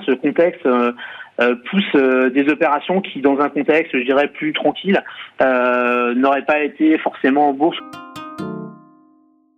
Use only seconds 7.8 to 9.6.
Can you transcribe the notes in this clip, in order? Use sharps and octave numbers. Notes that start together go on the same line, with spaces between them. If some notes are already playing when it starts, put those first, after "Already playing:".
Already playing: C4 D#4
F4
D#4
D#3 F#3 A3 F4